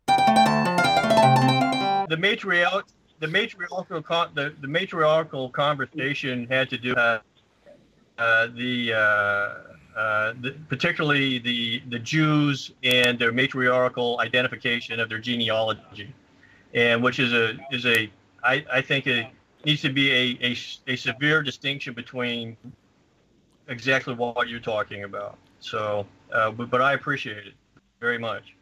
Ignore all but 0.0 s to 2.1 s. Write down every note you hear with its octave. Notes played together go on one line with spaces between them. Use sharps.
F2 G5
G5
A3
G5
D2 A5
F3
F5
E2 G5
F5
A3
E5
A5
C3 G5
A5
C4
G5
D2 F5
G5
G3